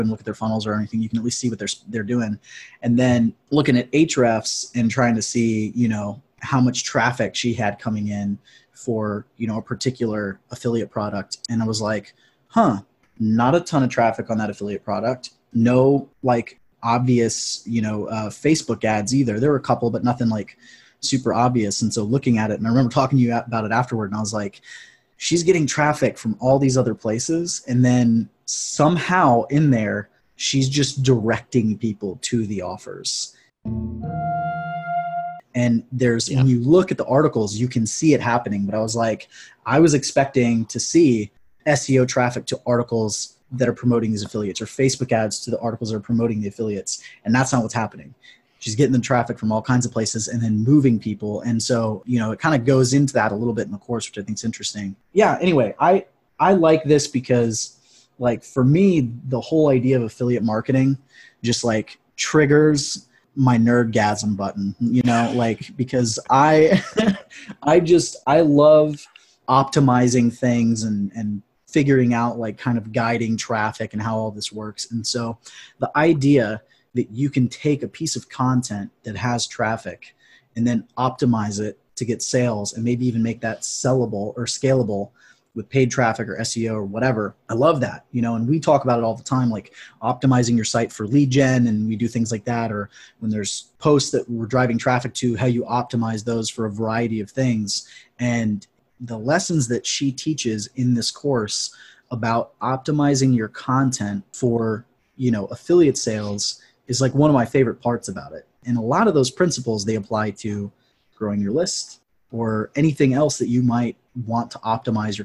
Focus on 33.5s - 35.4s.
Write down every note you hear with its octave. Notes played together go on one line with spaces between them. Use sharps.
E2 A#2 A3
D#3 E3 F5